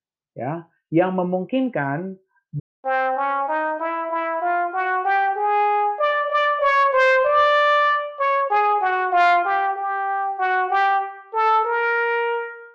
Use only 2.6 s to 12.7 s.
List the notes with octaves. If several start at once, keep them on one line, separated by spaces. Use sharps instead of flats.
C4
C#4
D#4
E4
E4
F4
F#4
G4
G#4
D5
D5
C#5
C5
D5
C#5
G#4
F#4
F4
G4
G4
F#4
G4
A4
A#4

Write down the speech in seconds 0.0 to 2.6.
ya yang memungkinkan